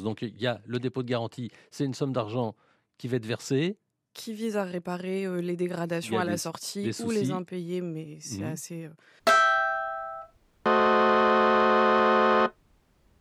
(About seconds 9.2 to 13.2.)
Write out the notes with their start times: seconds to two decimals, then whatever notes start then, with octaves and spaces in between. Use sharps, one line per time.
9.27 E5 G5
10.66 A3 F#4 C5 D#5